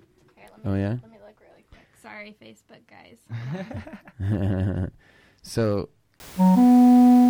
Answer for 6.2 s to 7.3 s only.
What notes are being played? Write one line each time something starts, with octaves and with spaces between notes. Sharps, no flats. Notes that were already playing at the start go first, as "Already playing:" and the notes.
F#3
B3